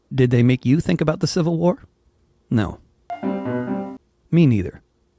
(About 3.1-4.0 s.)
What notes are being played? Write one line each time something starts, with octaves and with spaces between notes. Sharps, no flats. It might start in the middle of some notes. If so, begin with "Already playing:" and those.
Already playing: F5
G3 C4
B2
G3 C4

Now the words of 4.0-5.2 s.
me neither.